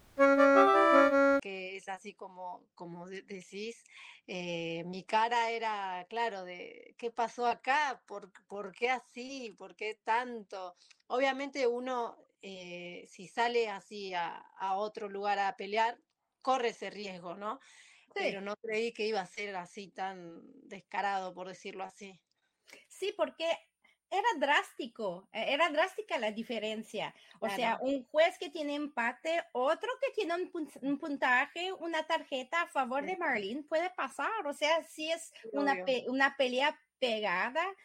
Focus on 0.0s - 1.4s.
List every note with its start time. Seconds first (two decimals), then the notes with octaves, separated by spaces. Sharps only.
0.19 C#4 C#5
0.37 C#4 D5
0.55 G4 E5
0.66 E5
0.74 E4 D5
0.93 C#4
1.10 C#4